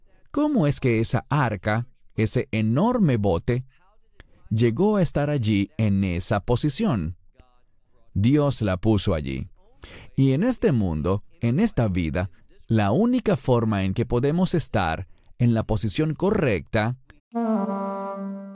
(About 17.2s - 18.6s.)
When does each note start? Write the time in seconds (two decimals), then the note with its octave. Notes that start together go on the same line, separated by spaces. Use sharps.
17.34 A#3
17.46 A3
17.56 G3
17.67 G3